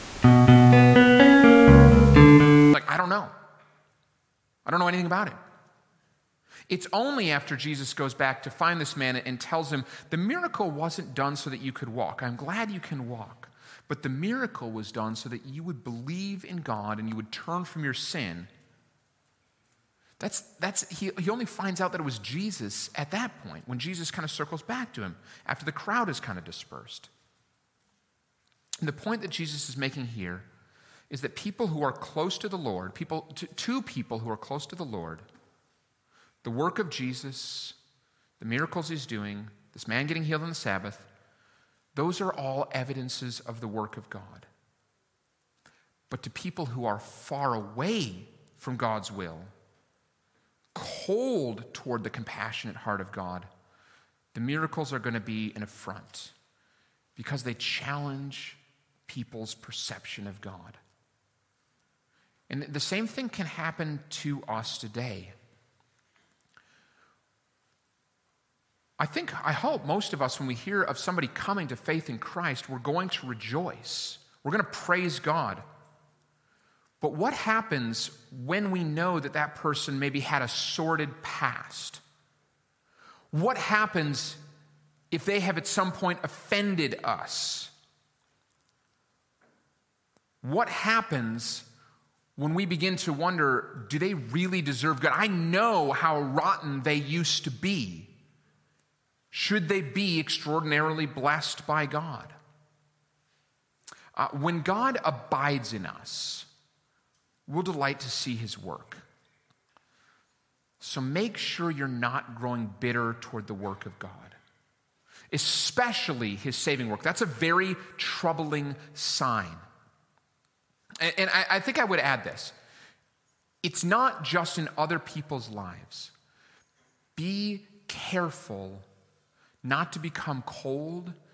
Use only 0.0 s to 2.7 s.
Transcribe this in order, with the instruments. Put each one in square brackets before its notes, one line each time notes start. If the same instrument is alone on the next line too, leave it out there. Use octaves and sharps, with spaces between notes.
[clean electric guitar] B2
B2
B3
B3
C#4
A#3
C#2
C#2
D3
D3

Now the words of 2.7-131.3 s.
like, I don't know. I don't know anything about it. It's only after Jesus goes back to find this man and tells him, The miracle wasn't done so that you could walk. I'm glad you can walk. But the miracle was done so that you would believe in God and you would turn from your sin. That's, that's, he, he only finds out that it was Jesus at that point, when Jesus kind of circles back to him after the crowd is kind of dispersed. And the point that Jesus is making here is that people who are close to the Lord, people, two people who are close to the Lord, the work of Jesus, the miracles he's doing, this man getting healed on the Sabbath, those are all evidences of the work of God. But to people who are far away from God's will, cold toward the compassionate heart of God, the miracles are going to be an affront because they challenge people's perception of God. And the same thing can happen to us today. I think, I hope most of us, when we hear of somebody coming to faith in Christ, we're going to rejoice. We're going to praise God. But what happens when we know that that person maybe had a sordid past? What happens if they have at some point offended us? What happens when we begin to wonder do they really deserve God? I know how rotten they used to be. Should they be extraordinarily blessed by God? Uh, when God abides in us, we'll delight to see his work. So make sure you're not growing bitter toward the work of God, especially his saving work. That's a very troubling sign. And, and I, I think I would add this it's not just in other people's lives. Be careful not to become cold